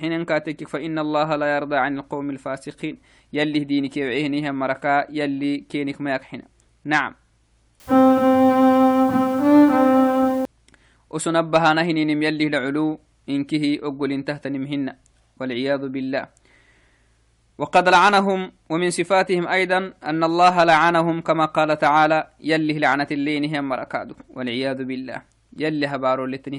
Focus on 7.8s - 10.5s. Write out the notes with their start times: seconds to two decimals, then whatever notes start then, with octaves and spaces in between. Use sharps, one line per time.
7.90 C4
8.20 C4
9.11 C4
9.42 D4
9.72 C4